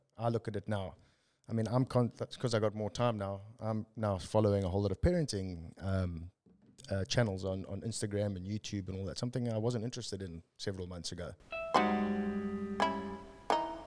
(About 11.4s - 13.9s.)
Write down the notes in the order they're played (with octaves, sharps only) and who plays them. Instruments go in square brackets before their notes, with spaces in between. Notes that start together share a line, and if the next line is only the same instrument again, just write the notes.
[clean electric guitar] E5
[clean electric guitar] F#2 G3 G#3 [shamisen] D#4 F#4 C5
[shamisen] C#4 E4
E3 D#4